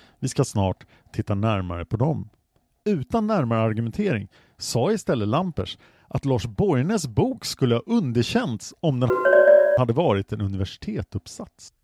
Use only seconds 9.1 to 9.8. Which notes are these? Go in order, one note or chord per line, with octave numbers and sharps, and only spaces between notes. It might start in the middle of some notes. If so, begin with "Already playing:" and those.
Already playing: F#4 B4
C#5
D5
D5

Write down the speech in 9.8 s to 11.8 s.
hade varit en universitetsuppsats.